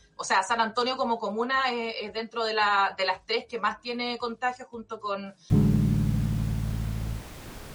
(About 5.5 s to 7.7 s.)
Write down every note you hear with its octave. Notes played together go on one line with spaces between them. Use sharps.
A1 D3 F#3 G#3